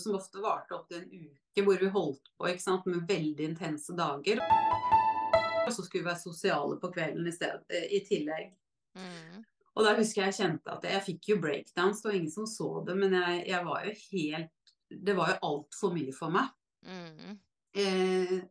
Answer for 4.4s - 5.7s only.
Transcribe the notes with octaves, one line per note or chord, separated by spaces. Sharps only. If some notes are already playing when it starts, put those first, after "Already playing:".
Already playing: E5 G#5
A5
B5
A5
E5